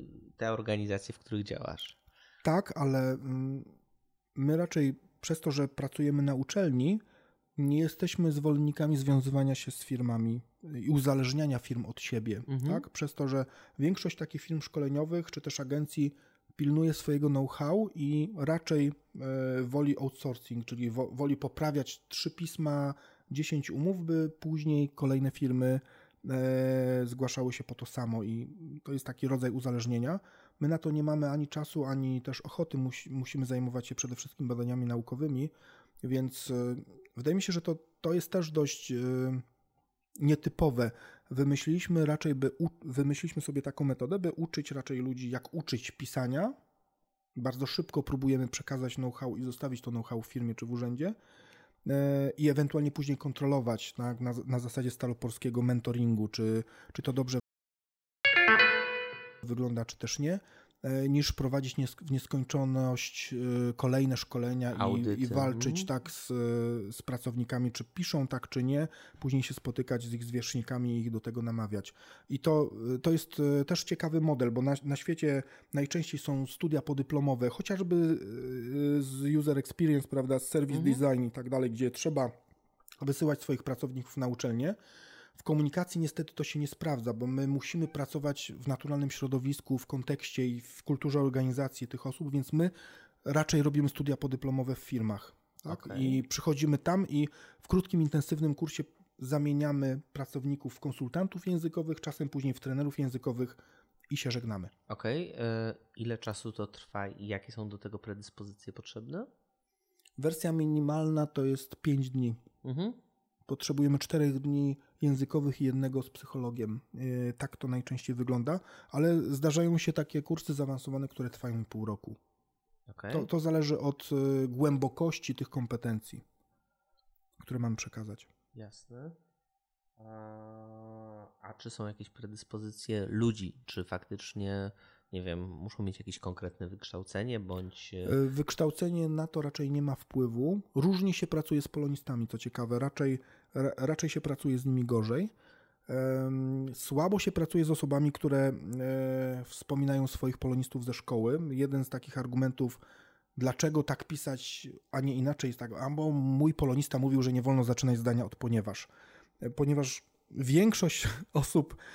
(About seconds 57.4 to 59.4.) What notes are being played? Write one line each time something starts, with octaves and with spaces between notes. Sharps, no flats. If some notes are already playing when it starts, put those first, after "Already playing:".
C#5
F4
A3
B4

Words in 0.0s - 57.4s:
y, te organizacje, w których działasz. Tak, ale mm, my raczej przez to, że pracujemy na uczelni, nie jesteśmy zwolennikami związywania się z firmami i uzależniania firm od siebie, mhm. tak? Przez to, że większość takich firm szkoleniowych czy też agencji pilnuje swojego know-how i raczej e, woli outsourcing, czyli woli poprawiać trzy pisma, dziesięć umów, by później kolejne firmy e, zgłaszały się po to samo i to jest taki rodzaj uzależnienia. My na to nie mamy ani czasu, ani też ochoty. musimy zajmować się przede wszystkim badaniami naukowymi, więc e, wydaje mi się, że to, to jest też dość nietypowe. Wymyśliliśmy raczej, by wymyśliliśmy sobie taką metodę, by uczyć raczej ludzi, jak uczyć pisania. Bardzo szybko próbujemy przekazać know-how i zostawić to know-how w firmie czy w urzędzie e, i ewentualnie później kontrolować tak, na, na zasadzie staloporskiego mentoringu, czy, czy to dobrze